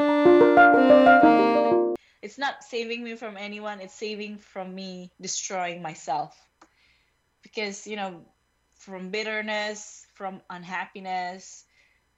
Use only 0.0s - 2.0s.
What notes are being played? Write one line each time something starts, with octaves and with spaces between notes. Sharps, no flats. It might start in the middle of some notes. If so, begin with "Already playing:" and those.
Already playing: D4
A#5
F4
A#4
F5
C4 A#4
D5
F5
A#3 D#4
G4
D5
F4